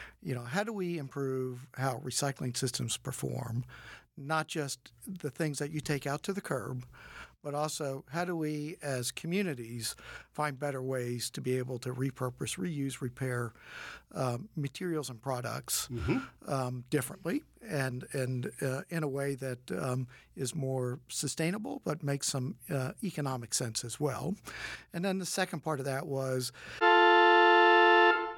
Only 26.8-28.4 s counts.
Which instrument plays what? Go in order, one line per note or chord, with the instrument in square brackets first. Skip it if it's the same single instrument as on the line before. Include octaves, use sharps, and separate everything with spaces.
[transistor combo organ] F4 A4